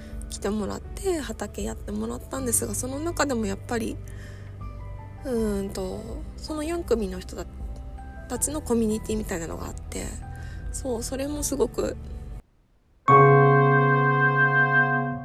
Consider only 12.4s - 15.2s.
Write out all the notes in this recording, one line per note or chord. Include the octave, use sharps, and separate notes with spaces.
C#3 B3 C5 C#6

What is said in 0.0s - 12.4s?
来てもらって畑やってもらったんですがその中でもやっぱり うんとその4組の人 たちのコミュニティみたいなのがあってそうそれもすごく